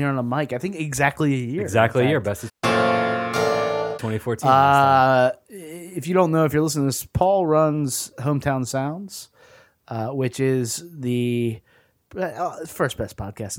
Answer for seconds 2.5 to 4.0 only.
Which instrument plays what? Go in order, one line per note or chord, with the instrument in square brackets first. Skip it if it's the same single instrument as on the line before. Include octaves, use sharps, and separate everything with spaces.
[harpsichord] A1 A4 [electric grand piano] F#2 A#2 [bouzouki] C5 C#5 F5
[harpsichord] A1 A#4 F5 [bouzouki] D4 D5